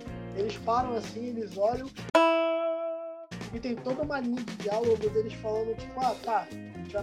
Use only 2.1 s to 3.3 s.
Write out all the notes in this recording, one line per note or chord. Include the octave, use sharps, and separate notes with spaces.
E4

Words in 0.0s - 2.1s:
Eles param assim, eles olham,